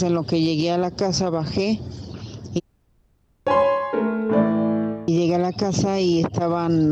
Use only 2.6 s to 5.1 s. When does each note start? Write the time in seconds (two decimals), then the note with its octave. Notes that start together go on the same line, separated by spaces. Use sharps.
3.47 C#5 G#5 B5 C6
3.93 A3 A#4
4.30 A2 E3 D5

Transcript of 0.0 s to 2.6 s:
en lo que llegué a la casa bajé y